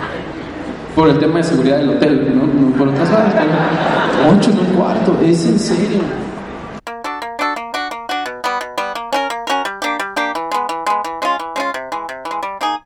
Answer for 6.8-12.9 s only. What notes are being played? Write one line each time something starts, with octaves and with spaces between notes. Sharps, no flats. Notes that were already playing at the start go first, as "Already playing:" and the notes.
A#3
D4 F#4 A4
A#3
D4 F#4 A4
A#3
D4 F#4
A#3
D4 F#4
B2
G3 B3
B2
G3 B3
A#3
C#4 F#4 A#4
A#3
C#4 F#4 A#4
G3
A#3 D4 G4
G3
A#3 D4 G4
E3
G#3 B3
E3
G#3 B3
E3
G#3 C#4 F4
E3
G#3 C#4 F4
C3
E3 G#3
C3
E3
G#3
G3
A#3 D#4 G#4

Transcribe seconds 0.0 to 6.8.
Por el tema de seguridad del hotel, ¿no? por otras cosas, pero ocho en un cuarto, es en serio.